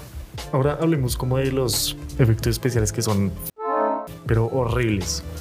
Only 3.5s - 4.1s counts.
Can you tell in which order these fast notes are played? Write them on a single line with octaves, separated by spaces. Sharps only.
A4 F4 C#4 D#4 A3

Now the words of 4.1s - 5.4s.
pero horribles.